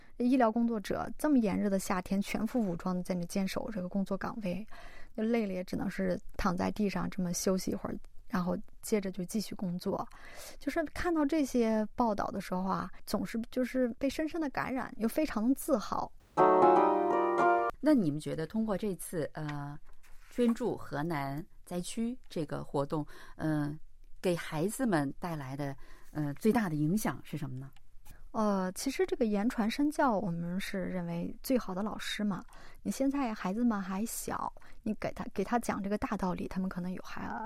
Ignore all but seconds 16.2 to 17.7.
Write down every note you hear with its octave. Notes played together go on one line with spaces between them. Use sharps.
F#3 A3 D#4 E6
F4 F#5 G#5 E6
G3 D#4 D#6
A#4 D5
F4 A#4 D5 F5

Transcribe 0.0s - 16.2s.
医疗工作者这么炎热的夏天，全副武装的在那坚守这个工作岗位，就累了也只能是躺在地上这么休息一会儿，然后接着就继续工作。就是看到这些报道的时候啊，总是就是被深深的感染，又非常的自豪。